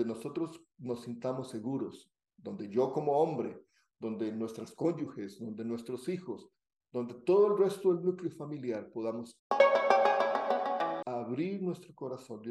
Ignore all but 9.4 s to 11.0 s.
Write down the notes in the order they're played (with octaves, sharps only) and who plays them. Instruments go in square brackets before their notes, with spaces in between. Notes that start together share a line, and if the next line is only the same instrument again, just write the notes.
[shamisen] C#4
[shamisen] D#4 [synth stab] C#5
[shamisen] E4
G4
G#4
E4
C#4
B3
C#4
E3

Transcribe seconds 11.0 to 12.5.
abrir nuestro corazón de